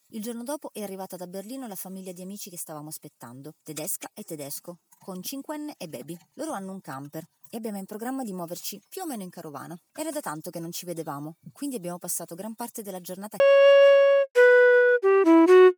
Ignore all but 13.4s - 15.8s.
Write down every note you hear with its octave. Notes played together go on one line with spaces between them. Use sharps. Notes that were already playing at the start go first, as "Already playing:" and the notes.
Already playing: C#5
B4
G4
E4
F#4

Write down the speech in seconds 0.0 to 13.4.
Il giorno dopo è arrivata da Berlino la famiglia di amici che stavamo aspettando, tedesca e tedesco, con cinquenne e baby. Loro hanno un camper e abbiamo in programma di muoverci più o meno in carovana. Era da tanto che non ci vedevamo, quindi abbiamo passato gran parte della giornata a